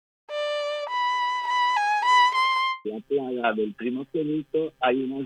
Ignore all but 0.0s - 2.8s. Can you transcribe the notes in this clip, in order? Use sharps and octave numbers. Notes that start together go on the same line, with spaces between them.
D5
B5
B5
G#5
B5
C6